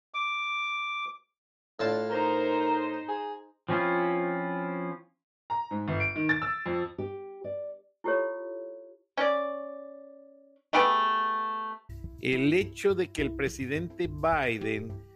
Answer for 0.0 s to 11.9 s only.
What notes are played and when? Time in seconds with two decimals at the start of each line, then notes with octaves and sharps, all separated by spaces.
0.14 D6
1.80 A2 D4 F4 A5
2.09 D#4 A#4 C5 A#5
3.09 G#4
3.69 F3 C4 C#4 E4 F4
5.50 A#5
5.71 G#2
5.88 G1
6.00 D7
6.16 D#3
6.29 A6
6.42 E6
6.66 F2
6.98 G4
7.44 D5
8.04 E4 F4 G4 A4 C#5
9.17 C#4 D5
10.73 A3 B3 G4 G#4